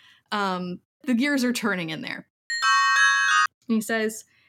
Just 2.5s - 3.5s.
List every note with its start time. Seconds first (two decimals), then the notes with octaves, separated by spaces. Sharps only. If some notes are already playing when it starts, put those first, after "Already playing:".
Already playing: A#6
2.62 C#6 E6 G6
2.96 C#6 E6 G6 G#6
3.28 D#6 F#6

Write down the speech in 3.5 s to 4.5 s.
And he says,